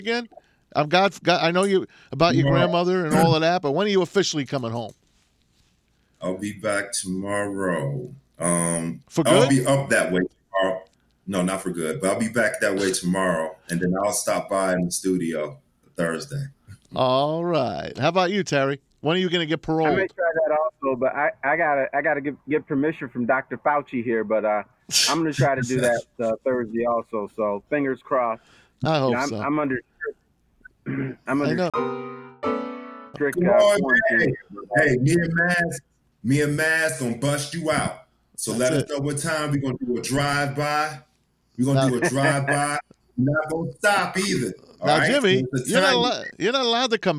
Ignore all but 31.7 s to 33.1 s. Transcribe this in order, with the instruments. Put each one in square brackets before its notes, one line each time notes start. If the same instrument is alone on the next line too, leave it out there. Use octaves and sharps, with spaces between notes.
[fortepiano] C3 B3 A#4 C6 D#6
A3 B3 C#4 A4 D5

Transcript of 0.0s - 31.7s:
again? I've got, got I know you about your Tomorrow. grandmother and all of that, but when are you officially coming home? I'll be back tomorrow. Um, For I'll be up that way tomorrow. No, not for good, but I'll be back that way tomorrow, and then I'll stop by in the studio Thursday. All right. How about you, Terry? When are you going to get parole? I paroled? may try that also, but I, I gotta I gotta get, get permission from Dr. Fauci here, but uh, I'm gonna try to do that uh, Thursday also. So fingers crossed. I hope You know, I'm, so. I'm under strict- I'm under